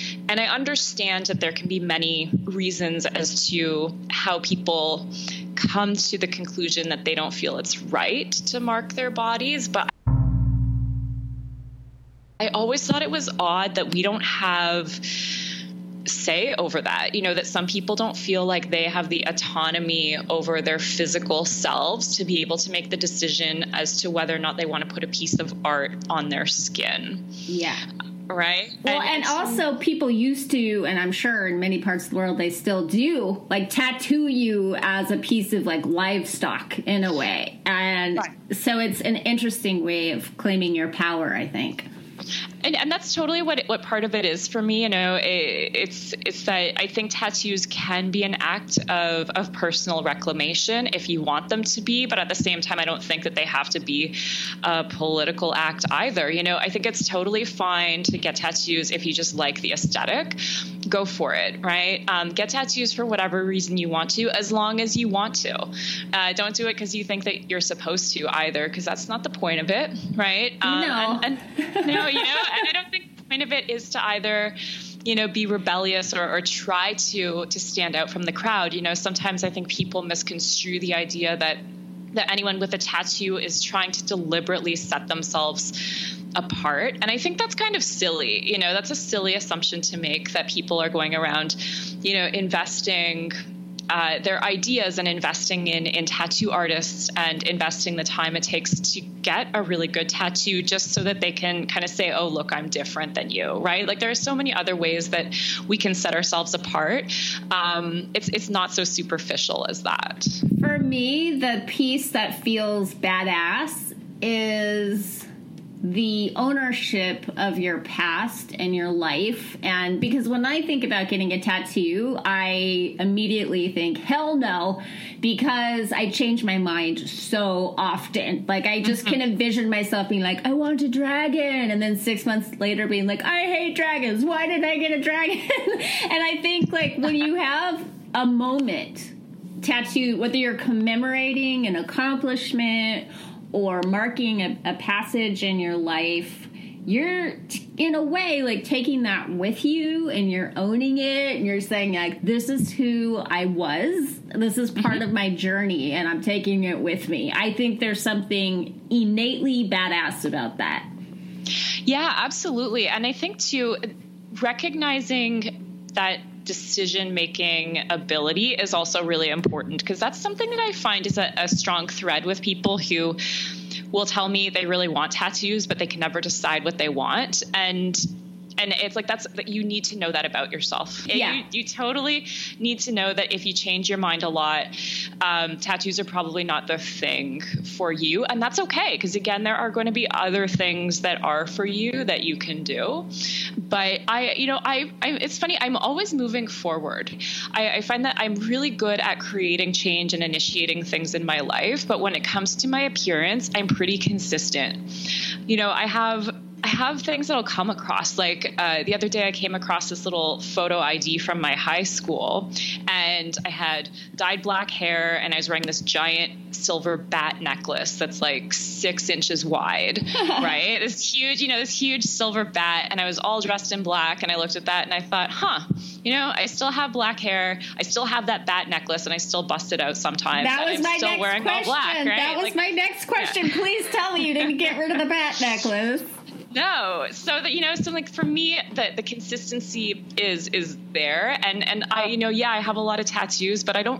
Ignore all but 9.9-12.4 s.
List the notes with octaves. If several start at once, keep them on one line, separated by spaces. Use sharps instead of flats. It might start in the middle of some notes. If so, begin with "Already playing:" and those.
A#1 C3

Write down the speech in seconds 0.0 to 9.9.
and I understand that there can be many reasons as to how people come to the conclusion that they don't feel it's right to mark their bodies, but